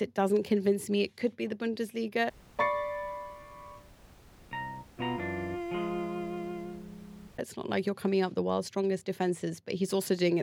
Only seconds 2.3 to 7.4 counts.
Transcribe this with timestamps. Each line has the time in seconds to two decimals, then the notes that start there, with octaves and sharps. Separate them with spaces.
2.59 D5 B5 C#6 A6 C7 C#7
4.51 C2 A#5
4.99 B2 B3 F4 A#5
5.18 F#2 E3 D4
5.71 F3 G#3